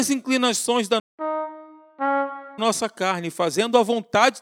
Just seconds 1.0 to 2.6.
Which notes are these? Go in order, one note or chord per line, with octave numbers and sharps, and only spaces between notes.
D#4
C#4